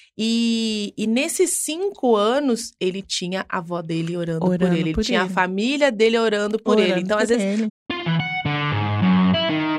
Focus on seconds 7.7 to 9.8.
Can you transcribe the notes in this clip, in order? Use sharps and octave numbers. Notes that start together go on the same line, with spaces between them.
F4
E3
F#5
D3
G#2
F#2
E4
D#3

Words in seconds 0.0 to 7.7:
E, e nesses cinco anos, ele tinha a avó dele orando, por Orando ele. Ele por tinha a ele. família dele orando por ele. Orando Então, por às vezes, ele.